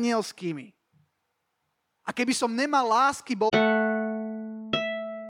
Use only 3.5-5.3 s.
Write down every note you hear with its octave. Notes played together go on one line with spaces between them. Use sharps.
A3 F#5
E5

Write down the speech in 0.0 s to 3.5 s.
anielskými. A keby som nemal lásky, bol